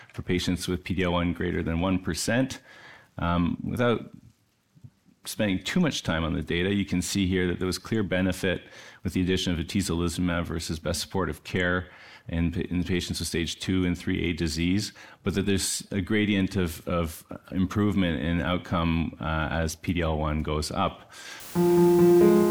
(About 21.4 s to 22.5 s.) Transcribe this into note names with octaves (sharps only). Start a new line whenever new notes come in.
F3
F3
F3
G#3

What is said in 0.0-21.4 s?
for patients with PD-L1 greater than 1%. Um, without spending too much time on the data, you can see here that there was clear benefit with the addition of atezolizumab versus best supportive care in, in patients with stage 2 and 3A disease, but that there's a gradient of, of improvement in outcome uh, as PD-L1 goes up.